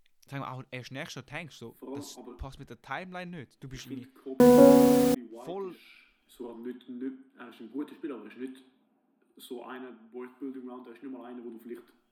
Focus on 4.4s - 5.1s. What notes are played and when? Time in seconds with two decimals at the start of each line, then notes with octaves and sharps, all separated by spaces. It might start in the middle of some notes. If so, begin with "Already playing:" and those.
Already playing: D#2 B3
4.58 C#4